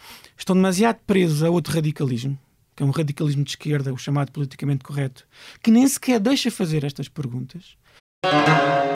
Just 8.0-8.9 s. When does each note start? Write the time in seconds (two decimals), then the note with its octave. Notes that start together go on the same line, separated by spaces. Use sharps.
8.24 F#3
8.31 D3
8.39 A2
8.46 D#3
8.54 C#3